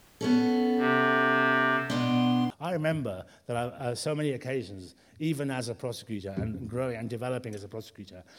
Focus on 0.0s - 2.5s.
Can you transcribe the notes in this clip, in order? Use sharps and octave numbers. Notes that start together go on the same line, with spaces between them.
B3 C#4 A4
C3
B2 B3 D4 C6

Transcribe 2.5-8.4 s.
I remember that I, uh, so many occasions, even as a prosecutor and growing and developing as a prosecutor,